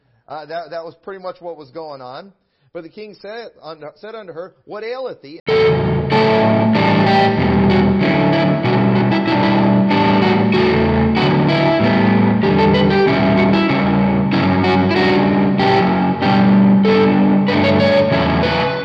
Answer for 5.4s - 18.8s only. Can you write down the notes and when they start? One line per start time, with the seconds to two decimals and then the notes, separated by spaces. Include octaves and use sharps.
5.48 E2 C#3 F#3 A4
6.12 A2 F#3 A3 C#4 E4 A4
6.75 A2 E3 G3 D4
7.06 G4
7.38 E2 B2 G3
7.70 F#4
8.01 D3 F#3 C#4 E4
8.33 E4
8.64 B2 G3 C#4 E4 F#4
8.95 F#4
9.11 E4
9.27 B2 G3 D4 E4
9.43 E4
9.90 A2 E3 G3 B3 D4
10.22 F#4
10.53 E2 C#3 E3 A3 F#4
11.17 D3 F#3 B3 F#4
11.49 E4
11.80 A2 G3 B3
12.43 E2 D3 G3 G4
12.58 A4
12.74 B4
12.90 G4
13.06 E2 B2 G3 C#4 E4
13.37 F#4
13.53 E4
13.69 C#3 G3 C#4 E4
14.33 G2 F#3 C#4 E4
14.64 F#4
14.91 E4
14.96 C#3 G3 D4 F#4
15.59 F#2 C#3 F#3 C#4 E4 G4
16.22 B2 G3 B3 D4 G4
16.85 C#3 G3 B3 D4 A4
17.48 G2 D3 A3 D4 B4
17.64 C#5
17.80 C#5
18.11 E2 C#3 F#3 C#4 E4
18.43 B4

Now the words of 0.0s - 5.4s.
Uh, that, that was pretty much what was going on. But the king said, said unto her, What aileth thee?